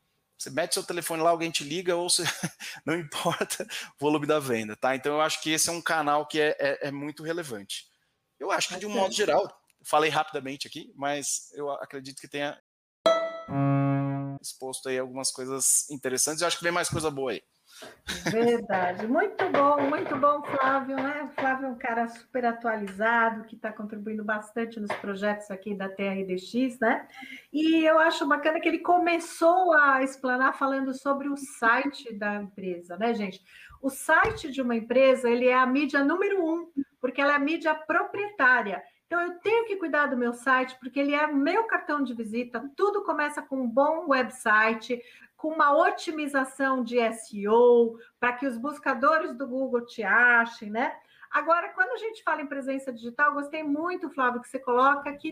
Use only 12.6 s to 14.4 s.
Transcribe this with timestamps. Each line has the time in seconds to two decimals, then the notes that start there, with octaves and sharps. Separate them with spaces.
13.06 E5
13.50 C#3